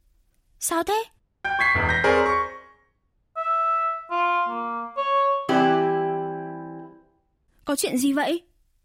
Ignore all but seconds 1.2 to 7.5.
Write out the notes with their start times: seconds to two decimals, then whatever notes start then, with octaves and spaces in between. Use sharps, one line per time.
1.45 G5 G6
1.59 C#6 G#6 B6 C7
1.75 E1 E2
1.89 G6 A#6
2.04 C4 G#4 A#4 C#5 D5
2.26 C#6
3.37 E5
4.10 F4
4.49 A#3
4.97 C#5
5.49 E3 G3 C4 E4 G4 B4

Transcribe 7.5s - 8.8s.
Có chuyện gì vậy?